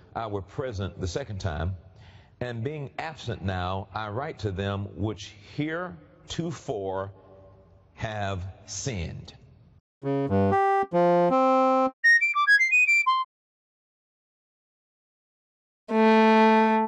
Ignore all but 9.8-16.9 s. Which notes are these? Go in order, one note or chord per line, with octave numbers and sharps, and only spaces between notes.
C#3
G2
G4
F3
C4
A#6
D7
D6
G#6
C7
D#7
D7
C6
A3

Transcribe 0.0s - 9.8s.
I were present the second time, and being absent now, I write to them which heretofore have sinned,